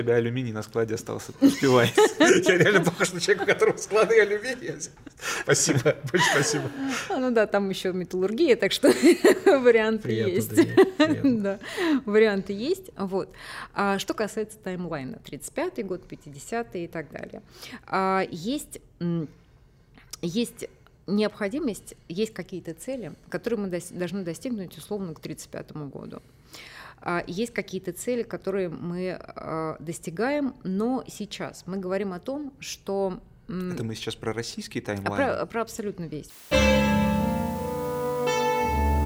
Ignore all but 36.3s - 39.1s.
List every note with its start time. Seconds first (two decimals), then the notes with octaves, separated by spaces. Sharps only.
36.51 C#2 G#2 D4 E4 C5
36.86 F2
37.18 A#3
37.55 D3 B3
38.27 A4
38.65 D2 C#3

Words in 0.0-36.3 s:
у тебя алюминий на складе остался, успевай. Я реально похож на человека, у которого склады алюминия. Спасибо, большое спасибо. А, ну да, там еще металлургия, так что варианты есть. да, варианты есть. Вот. А что касается таймлайна, 35-й год, 50-й и так далее. А, есть, есть необходимость, есть какие-то цели, которые мы должны достигнуть условно к 1935 году. А, Есть какие-то цели, которые мы а, достигаем, но сейчас мы говорим о том, что Это мы сейчас про российский а таймлайн? про, про абсолютно весь.